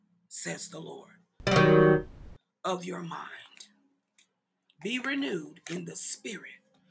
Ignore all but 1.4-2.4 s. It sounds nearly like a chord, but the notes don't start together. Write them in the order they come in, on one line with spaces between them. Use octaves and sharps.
G3 F#3 D#3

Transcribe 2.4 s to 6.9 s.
of your mind. Be renewed in the spirit